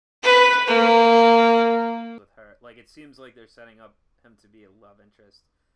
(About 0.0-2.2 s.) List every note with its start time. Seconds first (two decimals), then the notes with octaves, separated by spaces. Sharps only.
0.23 B4
0.67 A#3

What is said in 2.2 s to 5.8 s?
with her. Like it seems like they're setting up him to be a love interest,